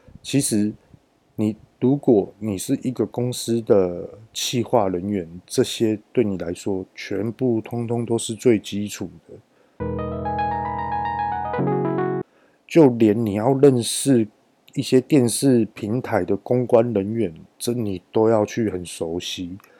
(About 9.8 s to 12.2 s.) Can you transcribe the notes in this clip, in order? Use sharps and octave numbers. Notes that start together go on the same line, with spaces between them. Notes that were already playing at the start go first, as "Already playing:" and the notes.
Already playing: E2 B2 G#3 D#4 A#4 B4
D#5
E5
G#5
G#5
A#5
B5
A#5
G#5
A#5
G#5
F#5
D#5
B4
C#3 F#3 B3 E4 A#4
G#4
F#4
E4
F#4